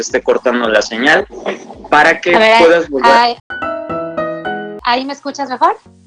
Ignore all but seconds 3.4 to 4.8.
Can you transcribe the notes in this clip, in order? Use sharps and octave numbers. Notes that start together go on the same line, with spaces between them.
F#6
D#4 E5 E6
E3 E5 E6
E3 D#5 D#6
G#3 F#5 F#6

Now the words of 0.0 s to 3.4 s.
esté cortando la señal para que puedas volver.